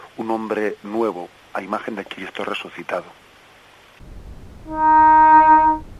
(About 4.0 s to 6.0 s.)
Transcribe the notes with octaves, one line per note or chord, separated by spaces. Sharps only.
D#4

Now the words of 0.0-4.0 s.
un hombre nuevo a imagen de Cristo resucitado.